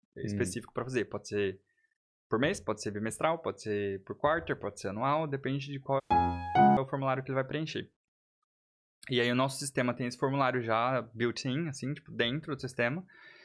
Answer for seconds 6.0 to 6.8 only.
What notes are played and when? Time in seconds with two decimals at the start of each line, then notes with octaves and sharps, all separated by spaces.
6.11 F2 G#5
6.55 C#3 F3 G#3 F#5